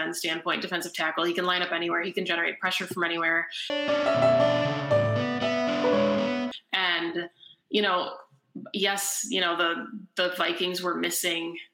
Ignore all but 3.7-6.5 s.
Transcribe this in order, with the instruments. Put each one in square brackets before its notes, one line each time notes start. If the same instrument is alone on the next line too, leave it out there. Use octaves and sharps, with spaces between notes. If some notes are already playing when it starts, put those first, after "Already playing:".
Already playing: [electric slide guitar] D4 [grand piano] C#5
[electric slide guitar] C#4 [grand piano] D5
[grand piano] E5
[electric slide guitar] B2
[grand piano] E5
[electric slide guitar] D4 [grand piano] D5
[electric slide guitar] C#3
[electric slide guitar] A2 [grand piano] D5
[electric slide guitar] B3
[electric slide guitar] B3 [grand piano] E5
[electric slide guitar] D4
[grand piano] B4
[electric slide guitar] G#3 [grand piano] C#5
[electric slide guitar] B3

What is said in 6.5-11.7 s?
And, you know, yes, you know, the the Vikings were missing